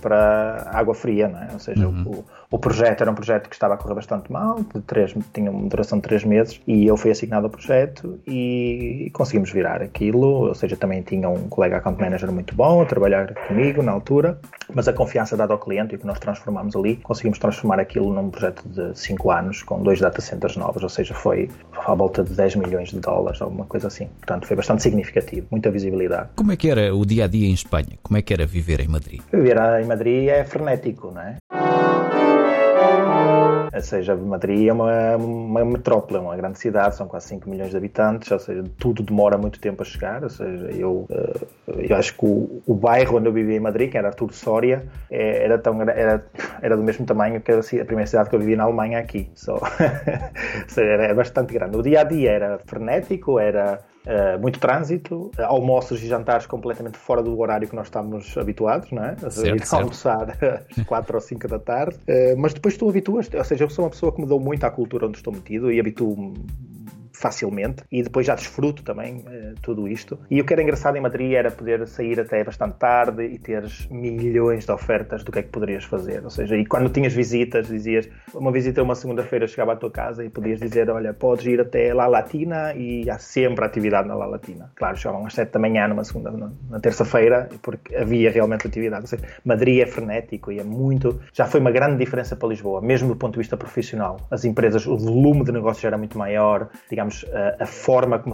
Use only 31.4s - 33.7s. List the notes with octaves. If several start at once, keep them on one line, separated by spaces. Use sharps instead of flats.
D3 E3 F#3 G#3 C4 F#4
B3 D4 D#4 G4 A4
C#4 C#5 E5
F#3 G3 E4 F#4 G4 D5
D#3 A4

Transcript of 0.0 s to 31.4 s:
para água fria, não é? Ou seja, uhum. o, o projeto era um projeto que estava a correr bastante mal, de três, tinha uma duração de três meses, e eu fui assignado ao projeto e conseguimos virar aquilo, ou seja, também tinha um colega account manager muito bom a trabalhar comigo na altura, mas a confiança dada ao cliente e o que nós transformamos ali, conseguimos transformar aquilo num projeto de cinco anos com dois data centers novos, ou seja, foi à volta de 10 milhões de dólares, alguma coisa assim. Portanto, foi bastante significativo, muita visibilidade. Como é que era o dia a dia em Espanha? Como é que era viver em Madrid? Viver em Madrid é frenético, não é?